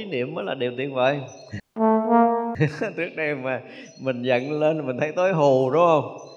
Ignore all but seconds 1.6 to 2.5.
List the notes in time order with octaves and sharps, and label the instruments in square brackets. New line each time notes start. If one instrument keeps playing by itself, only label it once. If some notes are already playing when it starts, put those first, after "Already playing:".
[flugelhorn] A3
A#3